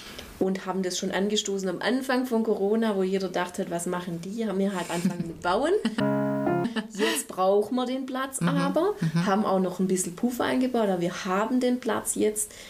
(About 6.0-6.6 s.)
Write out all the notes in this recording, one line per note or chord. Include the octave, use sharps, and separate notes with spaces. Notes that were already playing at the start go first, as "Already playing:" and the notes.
Already playing: C#3 G#3
C#3 F3 F4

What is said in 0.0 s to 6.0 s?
und haben das schon angestoßen am Anfang von Corona, wo jeder dachte, was machen die? Haben wir halt angefangen mit Bauen.